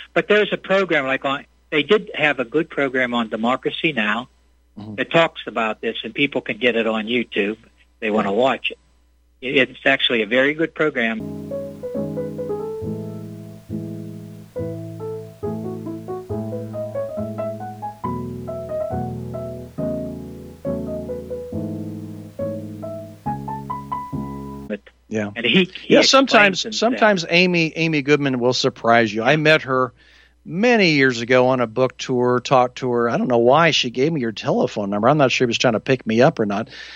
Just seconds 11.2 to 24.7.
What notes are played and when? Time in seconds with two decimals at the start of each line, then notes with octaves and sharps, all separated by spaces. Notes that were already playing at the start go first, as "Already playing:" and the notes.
Already playing: F#2 D#3 G#3
11.51 C#5
11.83 B4
11.94 F#2 D#3 G#3 C#5
12.17 B4
12.38 B4
12.49 G#4
12.59 A4
12.81 A2 E3 G#3
13.69 A2 E3 G#3
14.56 A2 E3 A3 B4
15.00 A4
15.42 A2 E3 A3 G#4
15.64 F#4
15.86 E4
16.08 F#4
16.29 A2 G#4
16.33 G#3
16.52 B4
16.73 D#5
16.95 C#5
17.09 D#5
17.17 A2 G#3 E5
17.38 E5
17.60 F#5
17.82 G#5
18.04 E2 B2 F#3 A3 B5
18.48 E5
18.69 D#5
18.80 E5
18.90 E2 B2 F#3 A3 F#5
19.34 E5
19.78 E2 C#3 F#3 A3 D#5
20.65 E2 C#3 F#3 A3 C#5
20.87 D#5
21.09 B4
21.30 B4
21.52 G#2 E3 A3
22.39 G#2 E3 A3 C#5
22.82 E5
23.26 C#2 C#3 G#3 G#5
23.48 A5
23.70 B5
23.92 B5
24.13 C#2 C#3 G#3